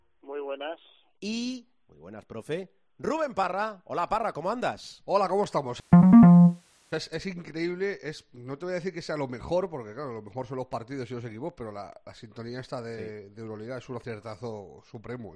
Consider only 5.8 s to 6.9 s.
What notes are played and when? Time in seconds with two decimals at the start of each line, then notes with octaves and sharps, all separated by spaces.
5.93 F3
6.03 F#3
6.13 A#3
6.23 F3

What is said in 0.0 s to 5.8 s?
Muy buenas. Y, muy buenas, profe. Rubén Parra. Hola Parra, ¿cómo andas? Hola, ¿cómo estamos?